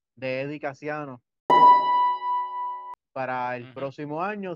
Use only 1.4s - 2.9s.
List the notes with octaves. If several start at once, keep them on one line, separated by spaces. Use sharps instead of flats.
B5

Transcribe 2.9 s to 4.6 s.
para el próximo año.